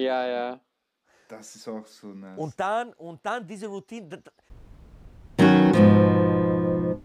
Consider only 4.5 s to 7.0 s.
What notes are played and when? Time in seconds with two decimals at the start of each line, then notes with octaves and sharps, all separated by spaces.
5.39 D#3 F#3 B3 C#4 F#4
5.73 G#2 B2 F3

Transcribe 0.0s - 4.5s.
ja, ja. Das ist auch so nice. Und dann, und dann diese Routine, das,